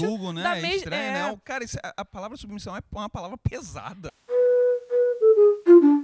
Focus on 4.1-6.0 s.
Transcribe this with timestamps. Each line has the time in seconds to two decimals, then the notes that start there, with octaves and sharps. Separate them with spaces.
4.30 B4
4.91 B4
5.21 A4
5.36 G#4
5.67 F4
5.82 D4